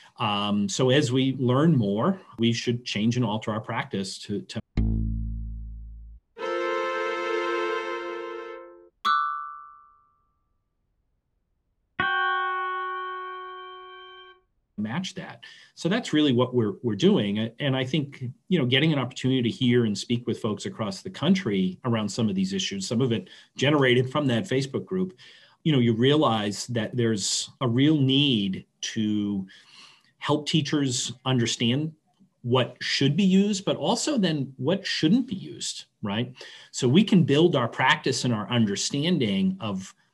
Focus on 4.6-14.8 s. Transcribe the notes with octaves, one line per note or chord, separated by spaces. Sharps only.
A1
F4 A4 A#4 C5
C#6 D6 E6 F#6
F#4 G5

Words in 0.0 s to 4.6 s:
Um, so as we learn more, we should change and alter our practice to to